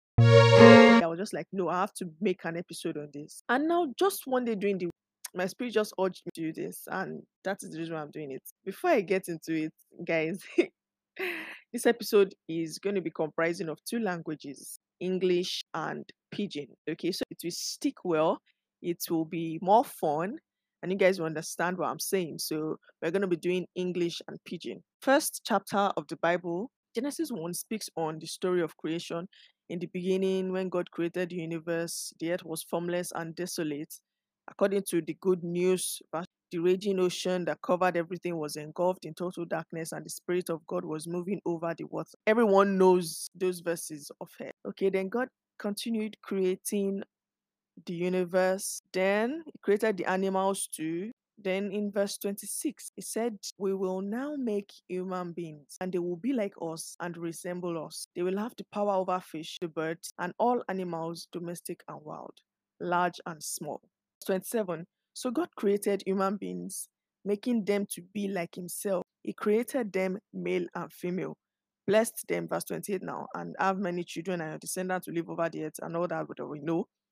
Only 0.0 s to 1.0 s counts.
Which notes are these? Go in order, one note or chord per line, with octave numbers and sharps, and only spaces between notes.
A#2 A#4 C#5
A#3 G#4 A4 C5